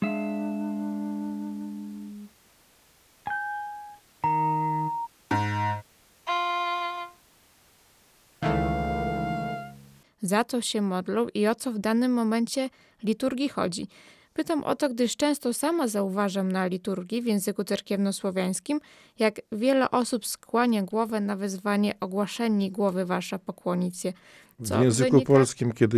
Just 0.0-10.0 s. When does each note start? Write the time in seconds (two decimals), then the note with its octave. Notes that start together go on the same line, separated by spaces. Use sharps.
0.02 G#3 D4 E5 F5
3.27 G#5 G6
4.24 D#3 A#5
5.31 G#2
6.27 F4
8.43 C#2 D#3 E3 A3 F5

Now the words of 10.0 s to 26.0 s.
za co się modlą i o co w danym momencie liturgii chodzi? Pytam o to, gdyż często sama zauważam na liturgii w języku cerkiewnosłowiańskim, jak wiele osób skłania głowę na wezwanie ogłaszeni głowy wasza pokłonicie. W języku wynika... polskim, kiedy